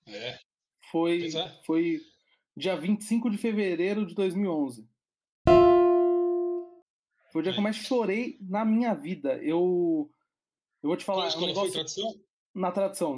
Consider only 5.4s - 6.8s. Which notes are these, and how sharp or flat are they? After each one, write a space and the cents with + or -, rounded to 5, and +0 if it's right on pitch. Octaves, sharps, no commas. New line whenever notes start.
F4 +10 E5 +5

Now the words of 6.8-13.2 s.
Foi o dia é. que eu mais chorei na minha vida. Eu, eu vou te falar. Qual é um negócio? Na tradição.